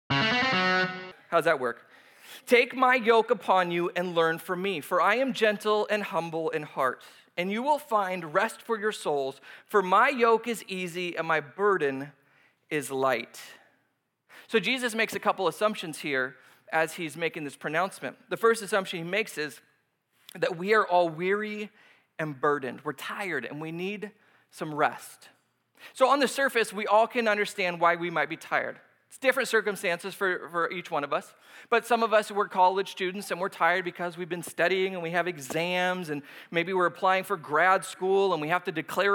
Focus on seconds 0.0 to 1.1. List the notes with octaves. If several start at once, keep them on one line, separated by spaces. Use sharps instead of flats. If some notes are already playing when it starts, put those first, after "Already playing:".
C#3
A3
B3
C4
F#3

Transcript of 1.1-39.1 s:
how's that work? Take my yoke upon you and learn from me, for I am gentle and humble in heart, and you will find rest for your souls. For my yoke is easy and my burden is light. So, Jesus makes a couple assumptions here as he's making this pronouncement. The first assumption he makes is that we are all weary and burdened. We're tired and we need some rest. So, on the surface, we all can understand why we might be tired. It's different circumstances for, for each one of us. But some of us, we're college students and we're tired because we've been studying and we have exams, and maybe we're applying for grad school and we have to declare